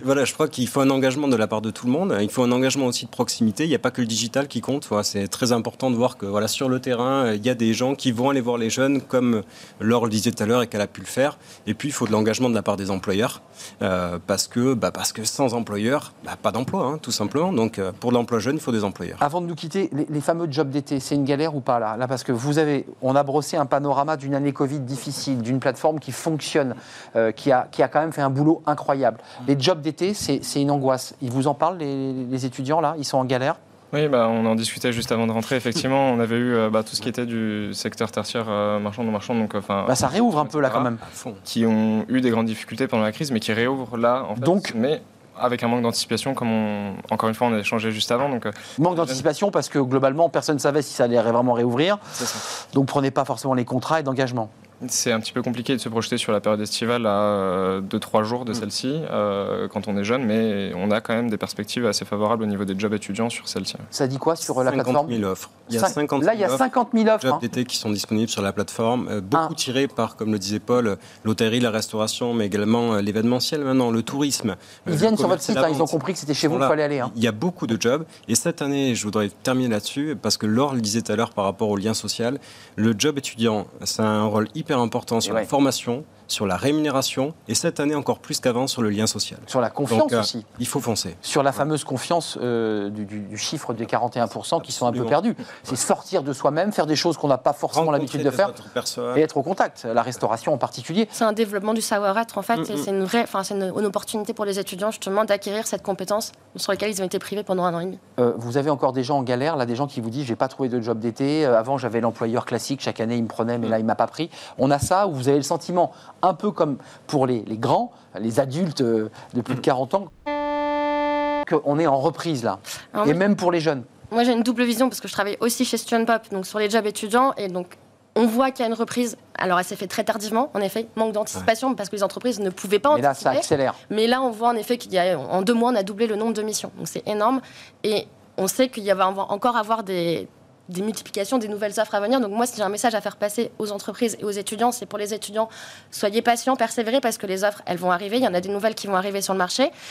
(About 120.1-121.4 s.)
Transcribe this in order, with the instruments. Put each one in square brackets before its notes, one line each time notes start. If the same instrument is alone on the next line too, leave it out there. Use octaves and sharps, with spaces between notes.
[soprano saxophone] D4